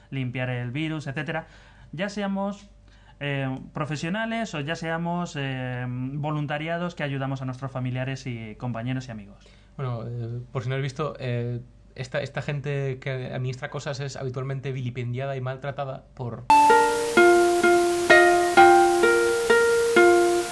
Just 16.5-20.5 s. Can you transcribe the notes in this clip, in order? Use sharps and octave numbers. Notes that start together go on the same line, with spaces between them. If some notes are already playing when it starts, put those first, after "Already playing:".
Already playing: D4 A5
A#4
F4
F4
F4 D#5
F4 G5
A#4
A#4
F4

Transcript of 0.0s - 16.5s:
limpiar el virus, etcétera, ya seamos eh, profesionales o ya seamos eh, voluntariados que ayudamos a nuestros familiares y compañeros y amigos. Bueno, eh, por si no habéis visto, eh, esta, esta gente que administra cosas es habitualmente vilipendiada y maltratada por,